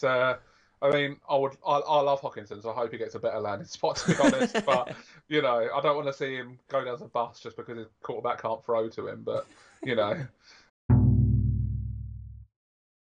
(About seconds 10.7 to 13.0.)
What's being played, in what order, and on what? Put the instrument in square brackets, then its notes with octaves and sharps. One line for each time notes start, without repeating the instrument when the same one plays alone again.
[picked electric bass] C2 G#2 B2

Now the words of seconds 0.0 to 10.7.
Uh, I mean, I would. I, I love Hockenson, so I hope he gets a better landing spot. To be honest, but you know, I don't want to see him go down as a bus just because his quarterback can't throw to him. But you know,